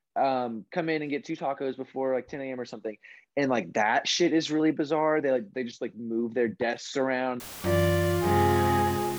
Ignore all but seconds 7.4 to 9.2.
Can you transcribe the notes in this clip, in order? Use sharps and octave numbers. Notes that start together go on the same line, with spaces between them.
F#2 E3 F4 D5
F#2 C3 G#3 G#4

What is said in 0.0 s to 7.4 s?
Um, come in and get two tacos before like 10 a.m. or something. And like that shit is really bizarre. They like they just like move their desks around.